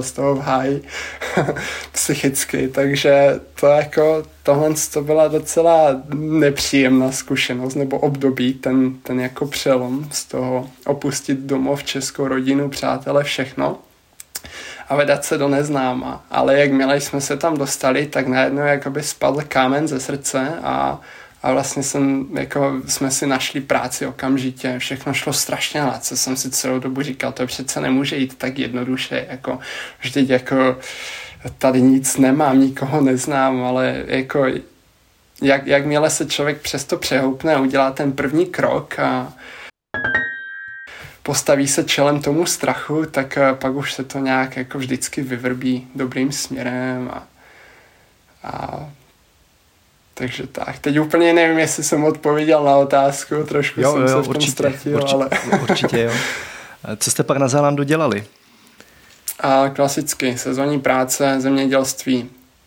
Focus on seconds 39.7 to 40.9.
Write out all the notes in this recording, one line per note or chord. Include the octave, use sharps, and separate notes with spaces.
G#6
G6
A#6